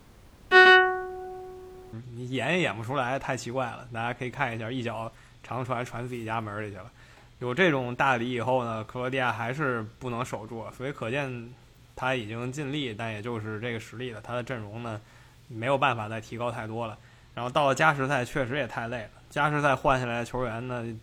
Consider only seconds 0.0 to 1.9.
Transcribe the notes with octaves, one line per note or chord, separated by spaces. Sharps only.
F#4